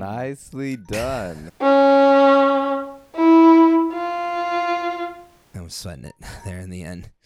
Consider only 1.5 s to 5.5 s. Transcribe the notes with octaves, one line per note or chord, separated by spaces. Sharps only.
C#4
E4
F4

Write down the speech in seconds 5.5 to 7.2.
I was sweating it there in the end.